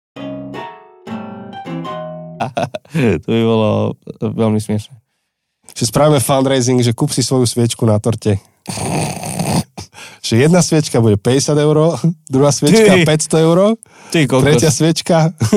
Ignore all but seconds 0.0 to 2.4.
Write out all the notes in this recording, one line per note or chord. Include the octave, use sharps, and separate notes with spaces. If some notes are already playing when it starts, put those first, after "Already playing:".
C2 C#4 B4 D#5
F#4 G#4 A4 E5 A#5
G#2 B2 F#3 G3 A3
G5
B1 E3 C4
E2 E3 F#4 D#5 C6